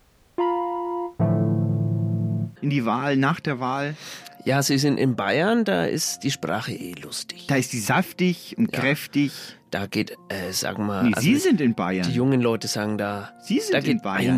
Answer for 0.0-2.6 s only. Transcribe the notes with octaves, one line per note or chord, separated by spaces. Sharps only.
F4 F5 A#5 B5
A2 D3 E3 F3 A3